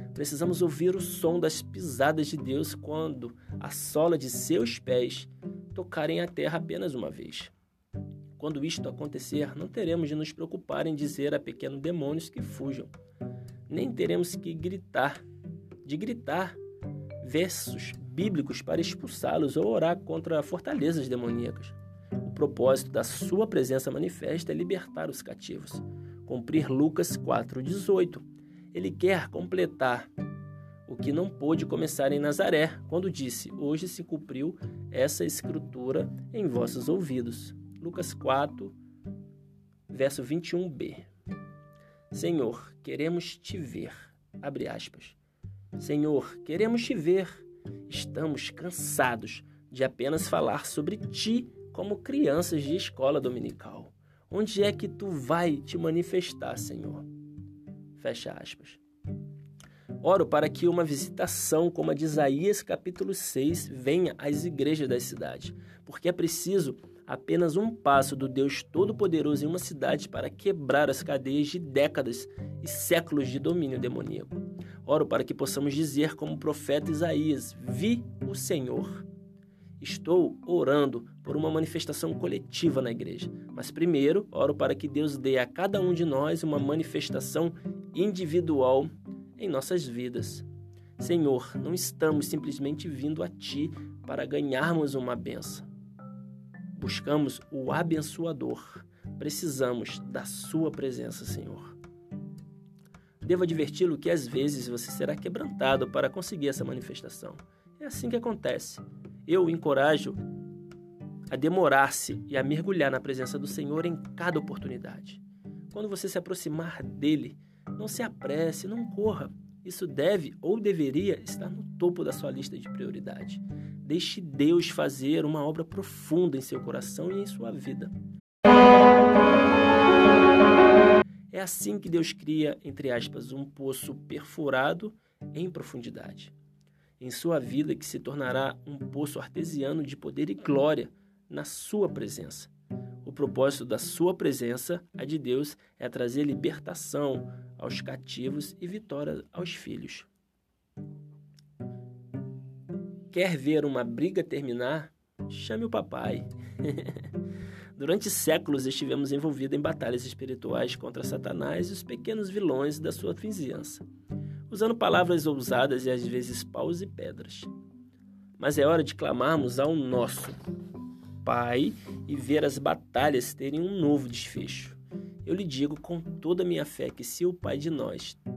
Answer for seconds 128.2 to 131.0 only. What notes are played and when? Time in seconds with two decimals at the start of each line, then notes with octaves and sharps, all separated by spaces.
128.45 G#3 B3
128.62 G#3
128.80 G#3
128.98 G#3
129.15 G#3 C#4
129.33 G#3
129.52 A4
129.69 A4
129.87 F#4
130.05 G#3
130.22 F#4
130.40 G#3
130.58 D#4 F#4
130.76 G#3